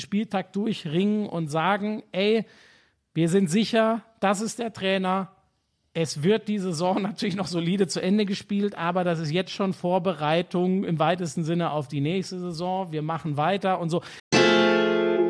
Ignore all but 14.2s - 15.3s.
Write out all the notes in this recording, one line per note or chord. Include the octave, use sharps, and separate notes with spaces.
F3 A3 F4 G#4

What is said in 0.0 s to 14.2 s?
Spieltag durchringen und sagen, ey, wir sind sicher, das ist der Trainer. Es wird die Saison natürlich noch solide zu Ende gespielt, aber das ist jetzt schon Vorbereitung im weitesten Sinne auf die nächste Saison. Wir machen weiter und so.